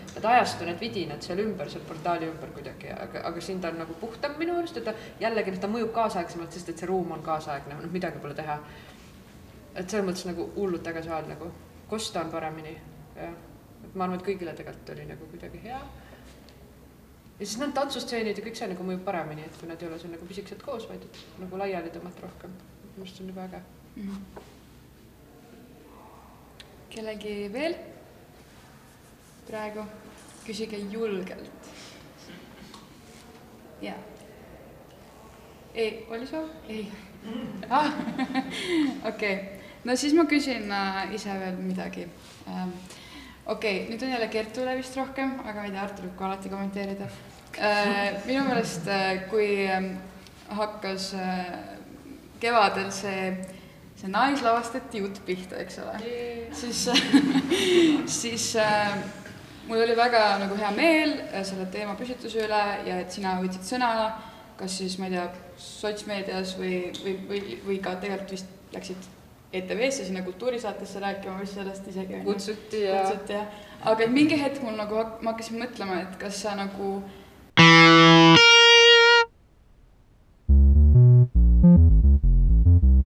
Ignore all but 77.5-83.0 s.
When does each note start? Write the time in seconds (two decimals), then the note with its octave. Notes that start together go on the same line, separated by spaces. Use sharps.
77.59 E3
78.36 A#4
80.48 C#2
80.74 D2
80.94 B2
81.35 A#1
81.63 F3
81.76 E2
81.89 G#1
82.03 C#2
82.23 F1
82.49 A1
82.65 F2
82.82 C2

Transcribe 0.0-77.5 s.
need ajastu, need vidinad seal ümber, seal portaali ümber kuidagi, aga, aga siin ta on nagu puhtam minu arust ja ta jällegi, ta mõjub kaasaegsemalt, sest et see ruum on kaasaegne, noh midagi pole teha. et selles mõttes nagu hullult äge saal nagu kosta on paremini, jah. et ma arvan, et kõigile tegelikult oli nagu kuidagi hea. Ja siis need tantsustseenid ja kõik see nagu mõjub paremini, et kui nad ei ole seal nagu pisikesed koos, vaid et nagu laiali tõmmata rohkem. minu arust see on nagu äge mm. -hmm. kellegi veel? praegu küsige julgelt. jaa. ei, oli soov? ei ah, okei okay no siis ma küsin äh, ise veel midagi ähm,. Okei okay,, nüüd on jälle Kertule vist rohkem, aga ma ei tea, Artur võib ka alati kommenteerida äh,. minu meelest äh,, kui äh, hakkas äh, kevadel see, see naislavastati jutt pihta, eks ole yeah., siis siis äh, mul oli väga nagu hea meel äh, selle teema püstituse üle ja et sina võtsid sõna, kas siis ma ei tea, sotsmeedias või, või, või, või ka tegelikult vist läksid ETV-sse sinna kultuurisaatesse rääkima, mis sellest isegi kutsuti ja kutsuti ja aga et mingi hetk mul nagu, ma hakkasin mõtlema, et kas sa nagu